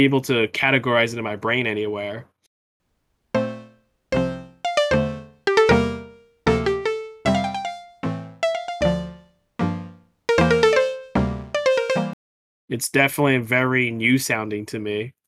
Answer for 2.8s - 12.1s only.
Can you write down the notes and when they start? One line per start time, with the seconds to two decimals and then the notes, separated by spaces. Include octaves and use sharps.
3.34 A#2 A3 C4 C5
4.12 C2 C3 F3 C4 C5
4.65 F5
4.77 D5
4.91 E2 D3 A3 C5
5.47 G4
5.57 A4
5.69 E2 C3 G3 A#3 A#4
6.46 D2 C3 F3 A#3 A4
6.66 G4
6.85 A4
7.25 F2 C3 G3 C4 E5
7.35 F5
7.44 G5
7.54 G5
7.65 F5
8.03 A2 E3 A3 C4
8.43 E5
8.55 F5
8.68 F5
8.81 D2 D3 F3 D5
9.59 G2 F3 A#3
10.29 A#4
10.38 E2 E3 A#3 C5
10.51 A#4
10.63 A4
10.73 D5
10.76 C5
11.15 D2 C3 G3 A#3
11.55 D5
11.66 C5
11.77 A#4
11.90 C5
11.96 E3 G3 A#3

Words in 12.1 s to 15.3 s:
it's definitely very new sounding to me